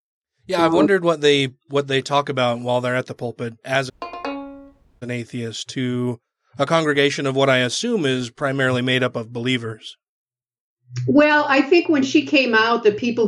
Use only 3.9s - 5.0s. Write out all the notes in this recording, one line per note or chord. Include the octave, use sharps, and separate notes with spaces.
F4
F4
C#4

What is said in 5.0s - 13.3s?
an atheist to a congregation of what I assume is primarily made up of believers. Well, I think when she came out, the people